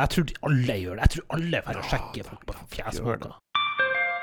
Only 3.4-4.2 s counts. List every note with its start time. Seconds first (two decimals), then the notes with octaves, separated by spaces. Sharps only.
3.55 D6
3.80 C5
3.95 F5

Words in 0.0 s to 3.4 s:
Jeg tror de alle gjør det. Jeg tror alle får sjekke folk på fjesboka.